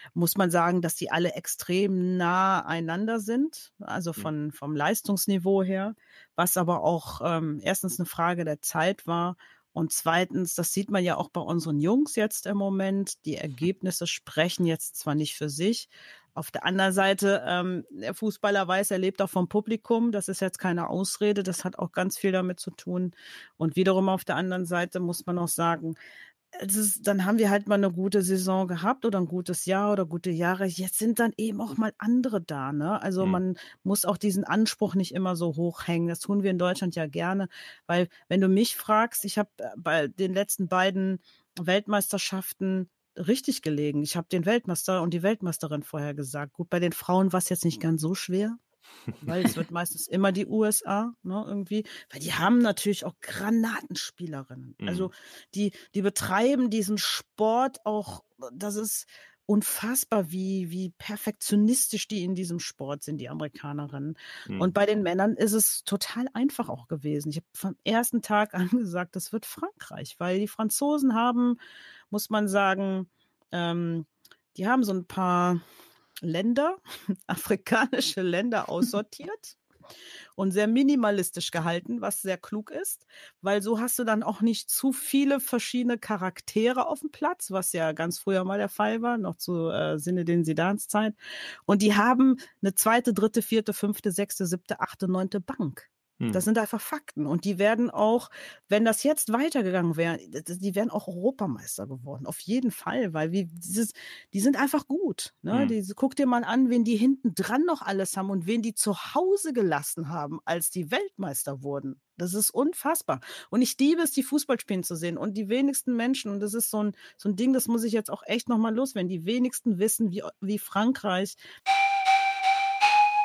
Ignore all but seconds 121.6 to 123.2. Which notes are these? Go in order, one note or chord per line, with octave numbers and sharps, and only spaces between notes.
G5
G5
G5
G#5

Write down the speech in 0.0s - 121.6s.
muss man sagen, dass die alle extrem nah einander sind. Also mhm. von, vom Leistungsniveau her. Was aber auch ähm, erstens eine Frage der Zeit war und zweitens, das sieht man ja auch bei unseren Jungs jetzt im Moment, die Ergebnisse sprechen jetzt zwar nicht für sich. Auf der anderen Seite, ähm, der Fußballer weiß, er lebt auch vom Publikum. Das ist jetzt keine Ausrede. Das hat auch ganz viel damit zu tun. Und wiederum auf der anderen Seite muss man auch sagen, ist, dann haben wir halt mal eine gute Saison gehabt oder ein gutes Jahr oder gute Jahre. Jetzt sind dann eben auch mal andere da. Ne? Also mhm. man muss auch diesen Anspruch nicht immer so hoch hängen. Das tun wir in Deutschland ja gerne, weil wenn du mich fragst, ich habe äh, bei den letzten beiden Weltmeisterschaften richtig gelegen. Ich habe den Weltmeister und die Weltmeisterin vorher gesagt. Gut, bei den Frauen war es jetzt nicht ganz so schwer weil es wird meistens immer die USA, ne, irgendwie, weil die haben natürlich auch Granatenspielerinnen. Mhm. Also die, die betreiben diesen Sport auch, das ist unfassbar, wie, wie perfektionistisch die in diesem Sport sind, die Amerikanerinnen. Mhm. Und bei den Männern ist es total einfach auch gewesen. Ich habe vom ersten Tag an gesagt, das wird Frankreich, weil die Franzosen haben, muss man sagen, ähm, die haben so ein paar Länder, afrikanische Länder aussortiert und sehr minimalistisch gehalten, was sehr klug ist, weil so hast du dann auch nicht zu viele verschiedene Charaktere auf dem Platz, was ja ganz früher mal der Fall war, noch zu äh, Sinne den Sidans Zeit. Und die haben eine zweite, dritte, vierte, fünfte, sechste, siebte, achte, neunte Bank. Hm. Das sind einfach Fakten. Und die werden auch, wenn das jetzt weitergegangen wäre, die wären auch Europameister geworden. Auf jeden Fall, weil wie dieses, die sind einfach gut. Ne? Hm. Die, guck dir mal an, wen die hinten dran noch alles haben und wen die zu Hause gelassen haben, als die Weltmeister wurden. Das ist unfassbar. Und ich liebe es, die Fußballspielen zu sehen. Und die wenigsten Menschen, und das ist so ein, so ein Ding, das muss ich jetzt auch echt nochmal loswerden, die wenigsten wissen, wie, wie Frankreich